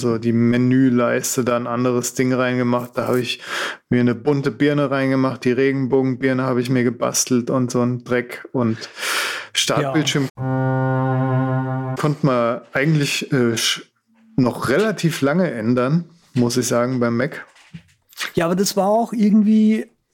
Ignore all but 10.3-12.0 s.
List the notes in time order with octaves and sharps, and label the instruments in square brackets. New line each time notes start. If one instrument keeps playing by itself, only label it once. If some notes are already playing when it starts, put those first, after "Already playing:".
[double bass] C3